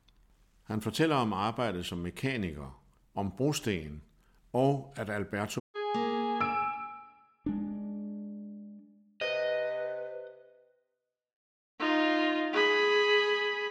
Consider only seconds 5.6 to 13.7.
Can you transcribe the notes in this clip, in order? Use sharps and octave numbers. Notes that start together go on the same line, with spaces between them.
G#4 G#5
A#3
E6 D7
G#3 D4
C3 B4 D#5
D#4 F4
G#4 B5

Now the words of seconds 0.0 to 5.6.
Han fortæller om arbejdet som mekaniker, om brosten, og at Alberto